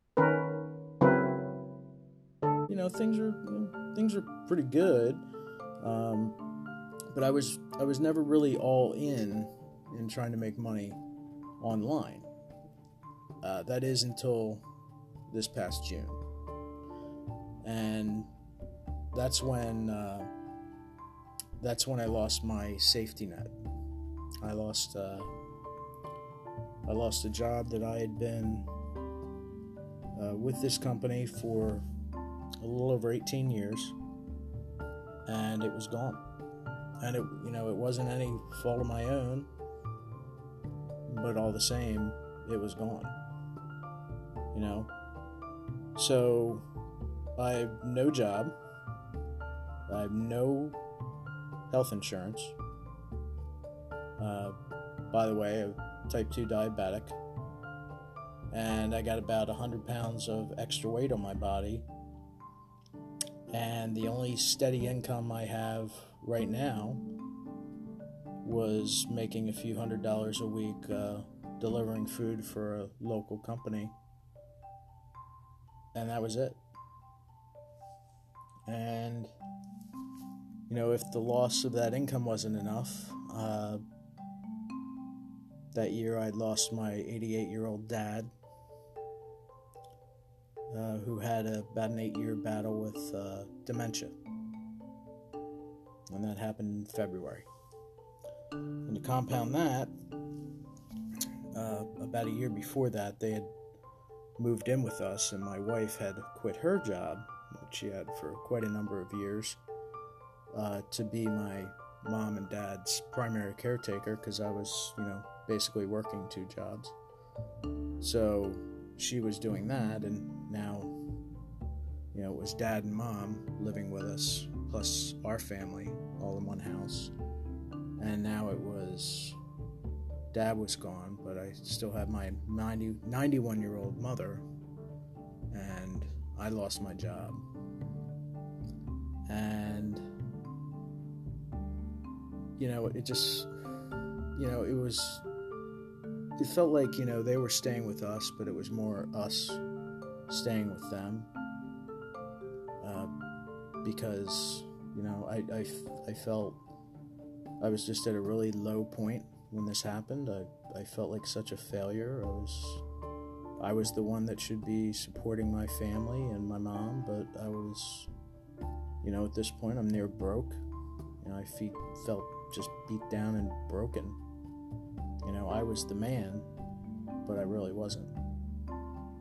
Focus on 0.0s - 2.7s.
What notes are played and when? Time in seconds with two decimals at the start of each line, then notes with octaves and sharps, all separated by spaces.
0.17 D#3 C#4 A#4 B4
1.01 C#3 F#3 C4 E4 A#4 B4
2.42 D3 A4